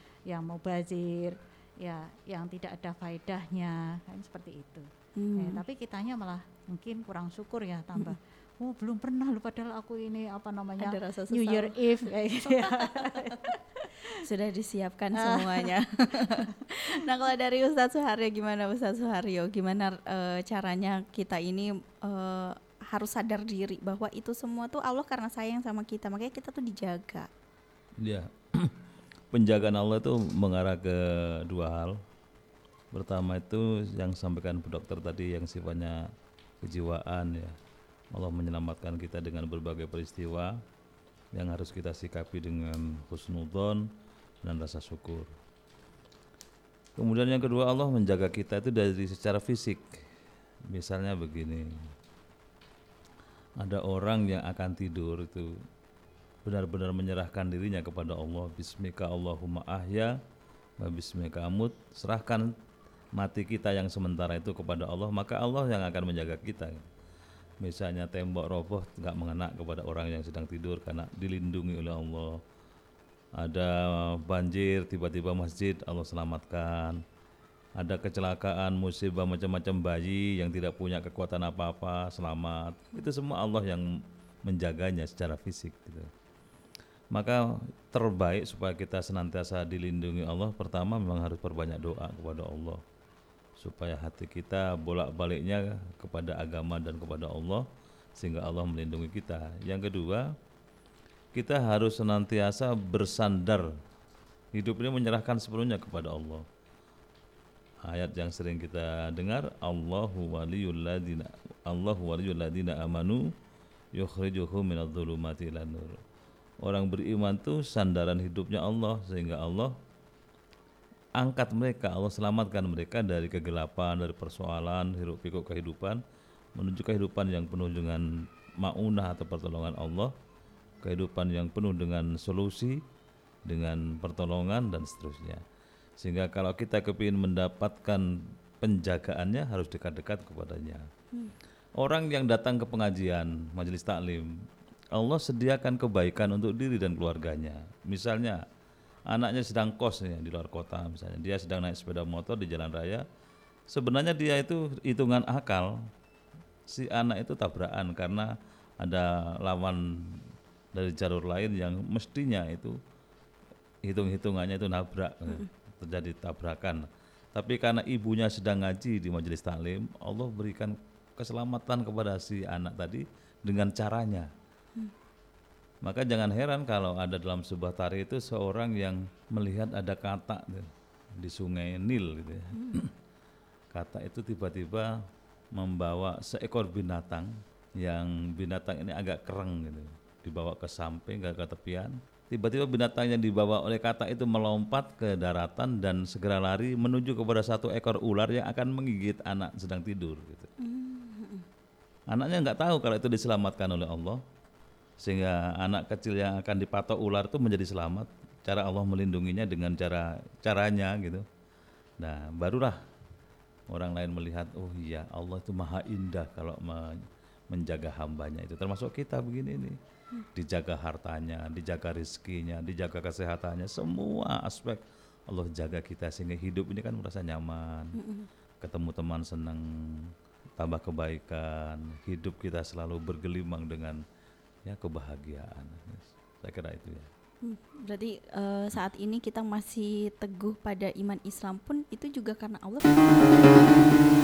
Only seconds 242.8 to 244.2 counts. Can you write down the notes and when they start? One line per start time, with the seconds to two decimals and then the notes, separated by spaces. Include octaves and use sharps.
242.84 D3
242.97 D#3
243.08 D3
243.20 C#3
243.32 D3
243.43 C#3
243.55 D3
243.63 D#3
243.67 D3
243.79 D3
243.91 D3